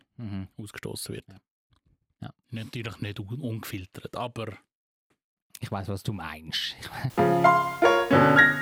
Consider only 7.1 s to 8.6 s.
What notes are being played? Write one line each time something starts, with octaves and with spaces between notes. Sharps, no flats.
C#3 F3
F5 C6
F4 A#4 C#5
B2 D3 C#4
F6 G#6 A#6